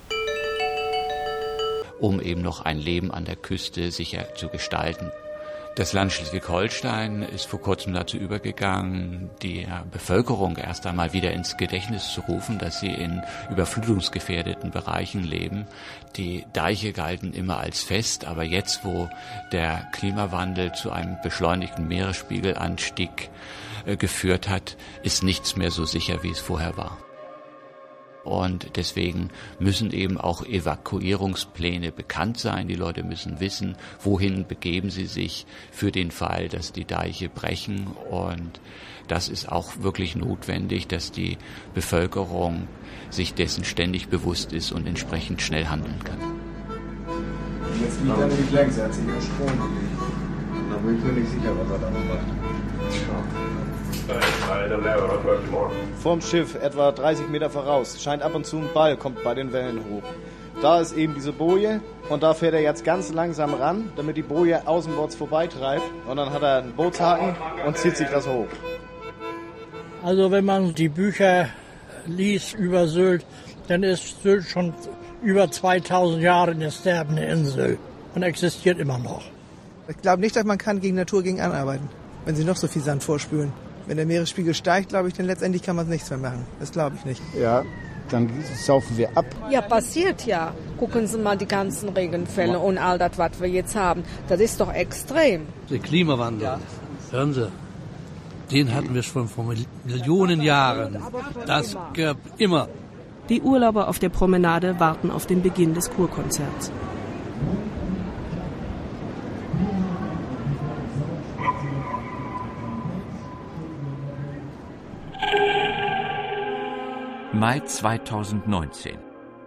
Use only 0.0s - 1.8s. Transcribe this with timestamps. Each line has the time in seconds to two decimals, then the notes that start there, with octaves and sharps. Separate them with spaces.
0.11 A4 D7
0.27 D5
0.36 E7
0.44 A4
0.56 F#7
0.60 F#5 E7
0.77 A4 E7
0.93 F#5 F#7
1.10 D5
1.26 A4
1.42 A4
1.59 A4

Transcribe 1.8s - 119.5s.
um eben noch ein Leben an der Küste sicher zu gestalten. Das Land Schleswig-Holstein ist vor kurzem dazu übergegangen, die Bevölkerung erst einmal wieder ins Gedächtnis zu rufen, dass sie in überflutungsgefährdeten Bereichen leben. Die Deiche galten immer als fest, aber jetzt, wo der Klimawandel zu einem beschleunigten Meeresspiegelanstieg äh, geführt hat, ist nichts mehr so sicher, wie es vorher war. Und deswegen müssen eben auch Evakuierungspläne bekannt sein. Die Leute müssen wissen, wohin begeben sie sich für den Fall, dass die Deiche brechen. Und das ist auch wirklich notwendig, dass die Bevölkerung sich dessen ständig bewusst ist und entsprechend schnell handeln kann. Jetzt liegt er nämlich längs, er hat sich über Strom gelegt. Da bin ich mir nicht sicher, was er da noch macht. Vorm Schiff, etwa 30 Meter voraus, scheint ab und zu ein Ball, kommt bei den Wellen hoch. Da ist eben diese Boje und da fährt er jetzt ganz langsam ran, damit die Boje außenbords vorbeitreibt. Und dann hat er einen Bootshaken und zieht sich das hoch. Also wenn man die Bücher liest über Sylt, dann ist Sylt schon über 2000 Jahre eine sterbende Insel und existiert immer noch. Ich glaube nicht, dass man kann gegen Natur gegen anarbeiten, wenn sie noch so viel Sand vorspülen. Wenn der Meeresspiegel steigt, glaube ich, dann letztendlich kann man nichts mehr machen. Das glaube ich nicht. Ja, dann saufen wir ab. Ja, passiert ja. Gucken Sie mal die ganzen Regenfälle und all das, was wir jetzt haben. Das ist doch extrem. Der Klimawandel, ja. hören Sie, den hatten wir schon vor Millionen Jahren. Das gab immer. Die Urlauber auf der Promenade warten auf den Beginn des Kurkonzerts. Mai 2019.